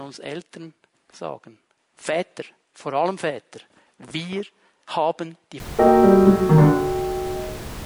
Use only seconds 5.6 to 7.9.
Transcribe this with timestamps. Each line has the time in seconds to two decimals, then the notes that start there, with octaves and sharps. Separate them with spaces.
5.79 A#3 F#4 A4 D#5 G5
6.03 G3
6.27 F#3
6.49 D#3
6.58 D3